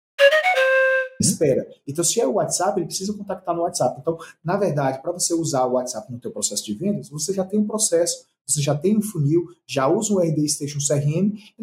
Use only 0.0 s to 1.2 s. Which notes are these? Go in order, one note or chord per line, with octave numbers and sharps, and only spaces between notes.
C#5
D#5
F#5
C5